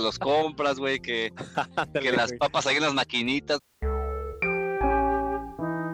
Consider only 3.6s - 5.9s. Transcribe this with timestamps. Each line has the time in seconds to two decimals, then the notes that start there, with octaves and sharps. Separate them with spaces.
3.82 C#2 A4
4.42 F3 G4 D7
4.81 A1 C#4 G#5
5.59 E3 D#4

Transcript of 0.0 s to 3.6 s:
los compras, güey. Que, que las papas ahí en las maquinitas.